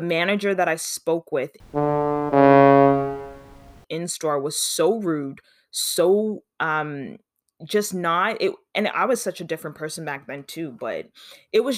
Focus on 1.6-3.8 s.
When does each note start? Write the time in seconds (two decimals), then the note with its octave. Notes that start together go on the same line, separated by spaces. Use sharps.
1.75 D3
2.32 C#3